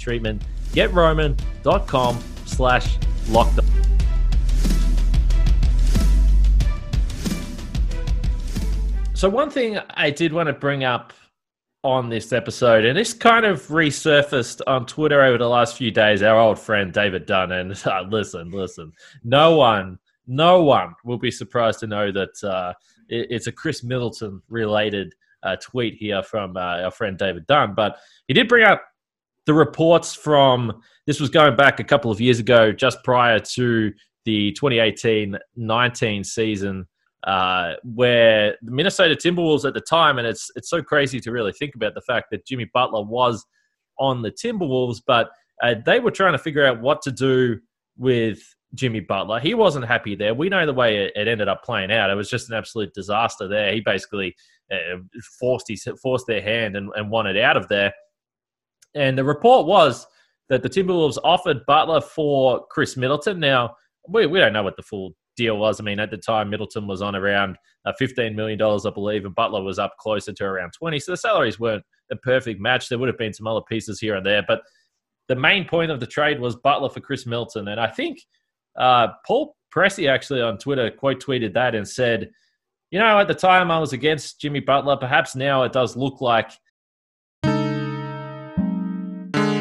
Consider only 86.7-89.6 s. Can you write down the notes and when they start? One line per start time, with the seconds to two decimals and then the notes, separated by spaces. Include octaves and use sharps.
87.44 C#3 G#3 D4 D#4 A4
88.57 F#3 G#3 C4
89.34 D3 G#3